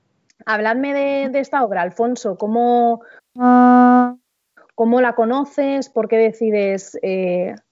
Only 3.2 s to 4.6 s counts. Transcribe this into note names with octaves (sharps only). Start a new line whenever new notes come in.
B3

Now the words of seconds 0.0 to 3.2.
Habladme de, esta obra, Alfonso, ¿cómo,